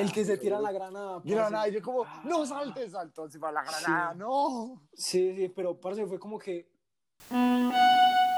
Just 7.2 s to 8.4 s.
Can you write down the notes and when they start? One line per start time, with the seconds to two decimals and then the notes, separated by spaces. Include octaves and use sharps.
7.32 B3
7.73 F#5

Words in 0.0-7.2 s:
el que se tira en la granada. Granada, y yo como, Ah. no saltes, saltó encima de la granada, Sí. no. Sí, sí, pero parce fue como que.